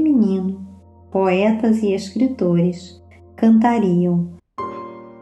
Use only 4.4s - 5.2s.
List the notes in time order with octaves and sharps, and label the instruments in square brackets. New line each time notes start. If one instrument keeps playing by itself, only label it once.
[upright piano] A#2 G3 C#4 G4 A#4 [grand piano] C6